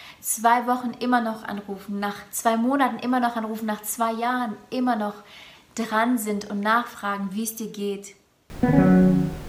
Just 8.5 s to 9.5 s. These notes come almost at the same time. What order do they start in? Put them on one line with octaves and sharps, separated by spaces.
B3 D#3 C#4 F#3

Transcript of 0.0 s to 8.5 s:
zwei Wochen immer noch anrufen, nach zwei Monaten immer noch anrufen, nach zwei Jahren immer noch dran sind und nachfragen, wie es dir geht.